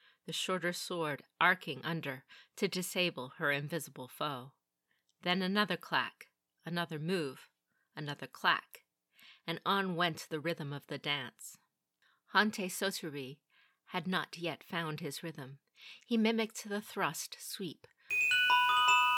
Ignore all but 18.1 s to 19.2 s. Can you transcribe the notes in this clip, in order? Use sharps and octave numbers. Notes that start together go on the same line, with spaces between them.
D#7
E7
F#6 F#7
B5
D#6
F#7
B5 E7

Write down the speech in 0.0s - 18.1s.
the shorter sword arcing under to disable her invisible foe. Then another clack, another move, another clack, and on went the rhythm of the dance. Hantei Sotori had not yet found his rhythm. He mimicked the thrust, sweep,